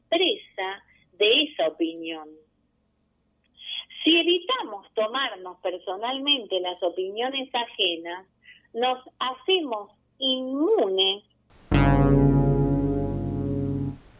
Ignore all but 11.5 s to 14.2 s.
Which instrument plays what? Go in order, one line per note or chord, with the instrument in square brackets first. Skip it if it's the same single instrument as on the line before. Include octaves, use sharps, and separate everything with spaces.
[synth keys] G1 C#3